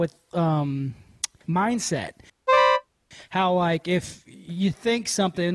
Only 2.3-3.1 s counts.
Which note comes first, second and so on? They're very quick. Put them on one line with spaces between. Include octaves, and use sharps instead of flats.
C5 D5 B5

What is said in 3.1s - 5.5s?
How like if you think something